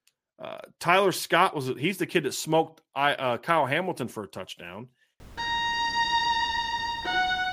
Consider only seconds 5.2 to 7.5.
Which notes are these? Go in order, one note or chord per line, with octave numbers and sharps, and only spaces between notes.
A#5
F#5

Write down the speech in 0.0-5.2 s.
Uh, Tyler Scott was he's the kid that smoked I, uh, Kyle Hamilton for a touchdown.